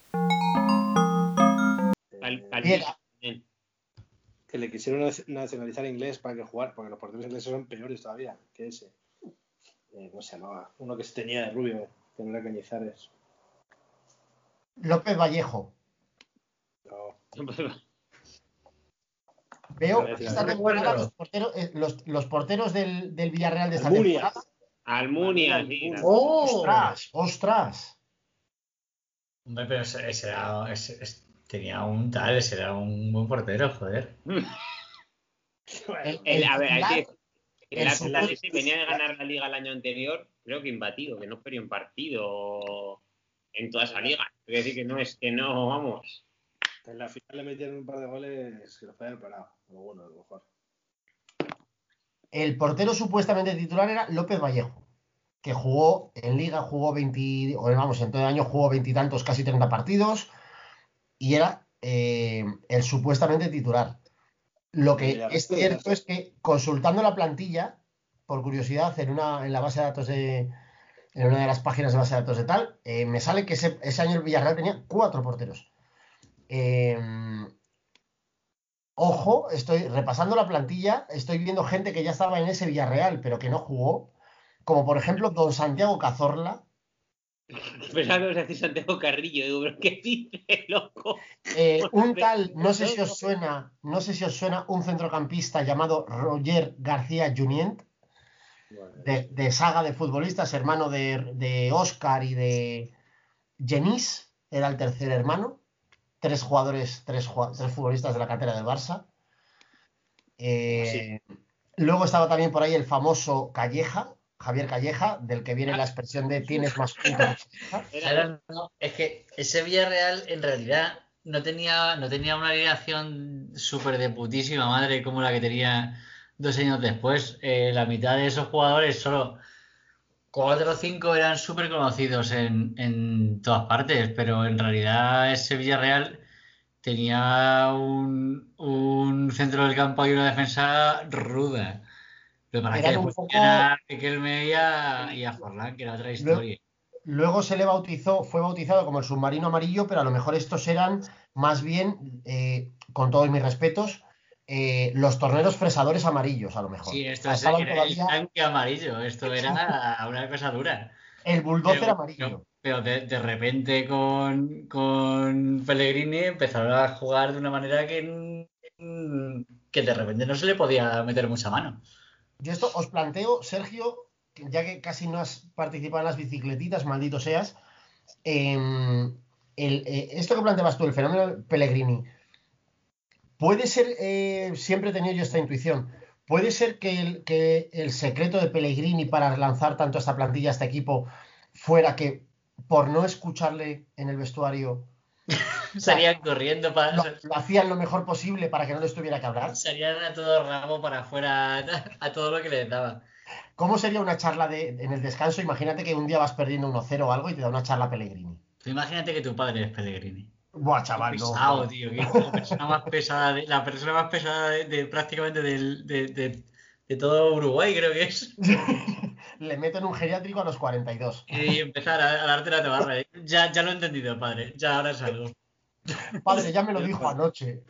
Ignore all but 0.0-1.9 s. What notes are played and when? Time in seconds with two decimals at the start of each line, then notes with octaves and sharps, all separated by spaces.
0.14 F3
0.30 G#5
0.41 A#5
0.55 G#3 C4
0.69 C6
0.96 F3 D#6
1.37 G#3 C4 D#6
1.58 F6
1.78 G3